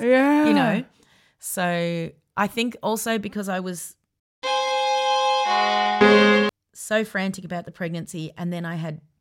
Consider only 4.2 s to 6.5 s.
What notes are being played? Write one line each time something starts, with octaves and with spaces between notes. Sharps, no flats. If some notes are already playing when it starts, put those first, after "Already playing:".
C5 G#5
G#3 F#4
G#3 C5 C#5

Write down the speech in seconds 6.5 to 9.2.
so frantic about the pregnancy, and then I had